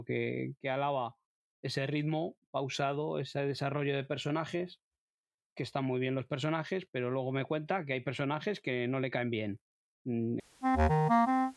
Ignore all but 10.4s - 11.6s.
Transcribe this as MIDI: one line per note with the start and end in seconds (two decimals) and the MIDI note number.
10.63 10.75 60
10.76 10.88 39
10.89 11.07 51
11.09 11.24 58
11.26 11.45 60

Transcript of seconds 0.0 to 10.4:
que, que alaba ese ritmo pausado, ese desarrollo de personajes, que están muy bien los personajes, pero luego me cuenta que hay personajes que no le caen bien. Mm,